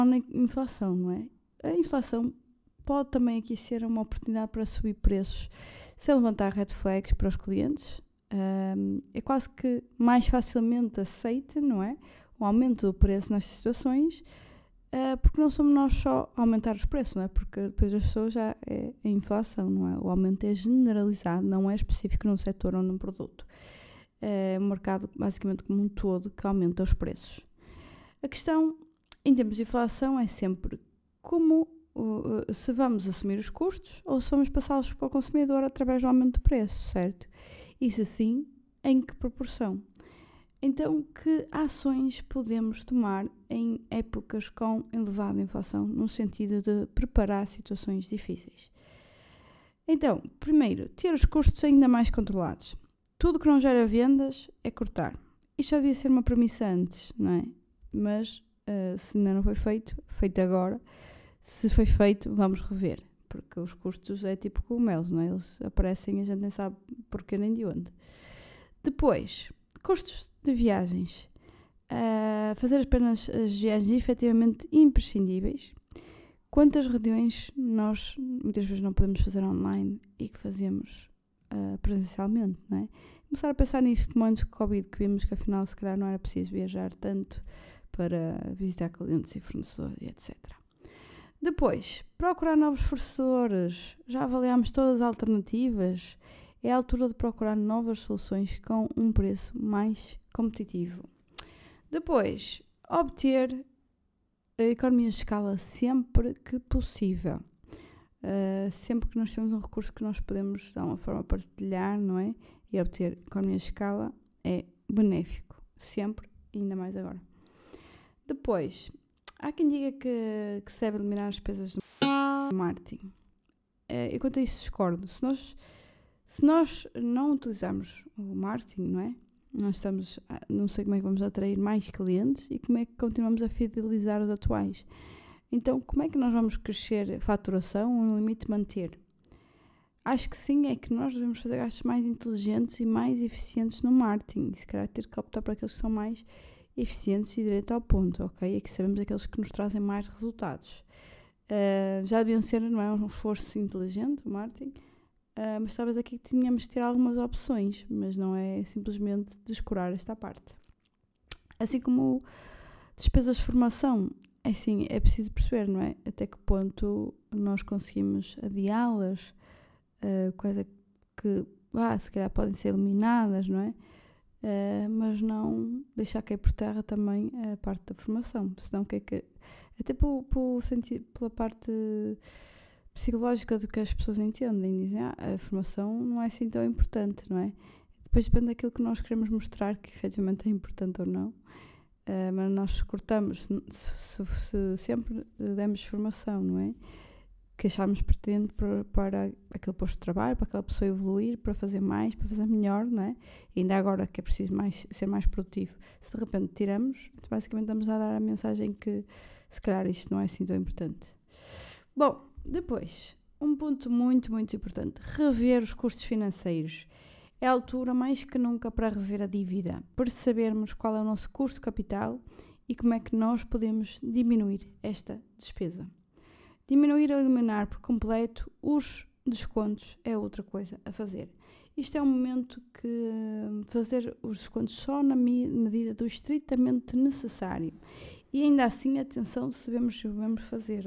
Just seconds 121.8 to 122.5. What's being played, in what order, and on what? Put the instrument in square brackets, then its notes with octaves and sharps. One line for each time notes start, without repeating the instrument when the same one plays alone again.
[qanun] C#4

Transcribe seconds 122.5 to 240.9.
marketing. Uh, e quanto a isso, discordo. Se nós se nós não utilizarmos o marketing, não é? Nós estamos, não sei como é que vamos atrair mais clientes e como é que continuamos a fidelizar os atuais. Então, como é que nós vamos crescer faturação um limite manter? Acho que sim, é que nós devemos fazer gastos mais inteligentes e mais eficientes no marketing. E se calhar ter que optar para aqueles que são mais eficientes e direto ao ponto, ok? É que sabemos aqueles que nos trazem mais resultados. Uh, já deviam ser, não é? Um esforço inteligente, o marketing Uh, mas talvez aqui tínhamos que ter algumas opções, mas não é simplesmente descurar esta parte. Assim como despesas de formação, é assim, é preciso perceber, não é? Até que ponto nós conseguimos adiá-las, uh, coisa que, ah, se calhar podem ser eliminadas, não é? Uh, mas não deixar cair por terra também a parte da formação, senão que é que. Até pelo sentido, pela parte psicológica do que as pessoas entendem. Dizem, ah, a formação não é assim tão importante, não é? Depois depende daquilo que nós queremos mostrar que efetivamente é importante ou não. Uh, mas nós cortamos, se, se, se, sempre demos formação, não é? Que achámos pertinente para, para aquele posto de trabalho, para aquela pessoa evoluir, para fazer mais, para fazer melhor, não é? E ainda agora que é preciso mais, ser mais produtivo. Se de repente tiramos, basicamente estamos a dar a mensagem que se calhar isto não é assim tão importante. Bom, depois, um ponto muito, muito importante: rever os custos financeiros. É a altura mais que nunca para rever a dívida, percebermos qual é o nosso custo de capital e como é que nós podemos diminuir esta despesa. Diminuir ou eliminar por completo os descontos é outra coisa a fazer. isto é um momento que hum, fazer os descontos só na medida do estritamente necessário. E ainda assim, atenção se devemos, devemos fazer,